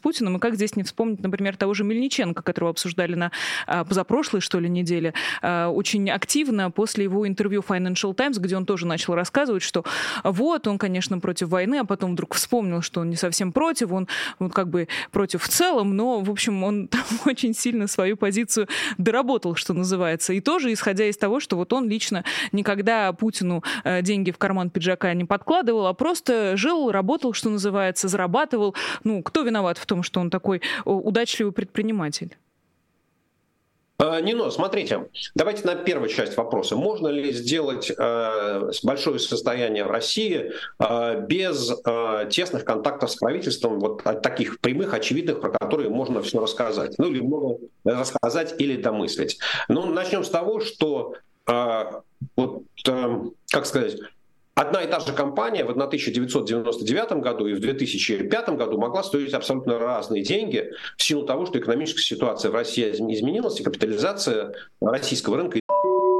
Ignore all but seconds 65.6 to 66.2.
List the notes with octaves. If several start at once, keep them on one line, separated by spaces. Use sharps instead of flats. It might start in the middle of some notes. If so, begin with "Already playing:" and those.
D5 B5
F#4
F#4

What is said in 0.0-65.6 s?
Путиным, и как здесь не вспомнить, например, того же Мельниченко, которого обсуждали на а, позапрошлой, что ли, неделе, очень активно после его интервью Financial Times, где он тоже начал рассказывать, что вот, он, конечно, против войны, а потом вдруг вспомнил, что он не совсем против, он, он как бы против в целом, но, в общем, он там очень сильно свою позицию доработал, что называется. И тоже исходя из того, что вот он лично никогда Путину э, деньги в карман пиджака не подкладывал, а просто жил, работал, что называется, зарабатывал. Ну, кто виноват в том, что он такой удачливый предприниматель? Э, Нино, смотрите, давайте на первую часть вопроса. Можно ли сделать э, большое состояние в России э, без тесных контактов с правительством, вот таких прямых, очевидных, про которые можно все рассказать? Ну, или много рассказать или домыслить. Ну, начнем с того, что, вот, как сказать, Одна и та же компания в 1999 году и в 2005 году могла стоить абсолютно разные деньги в силу того, что экономическая ситуация в России изменилась и капитализация российского рынка